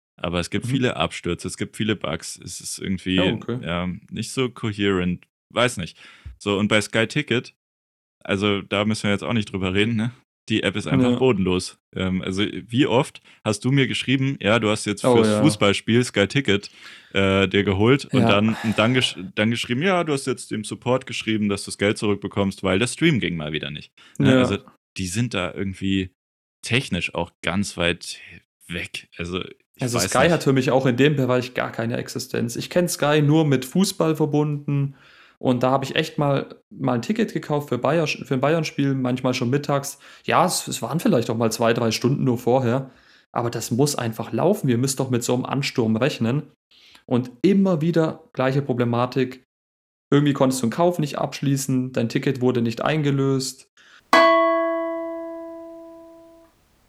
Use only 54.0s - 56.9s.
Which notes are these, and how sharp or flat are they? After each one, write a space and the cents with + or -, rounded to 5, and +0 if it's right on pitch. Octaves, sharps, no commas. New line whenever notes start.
E4 +10 C#6 +0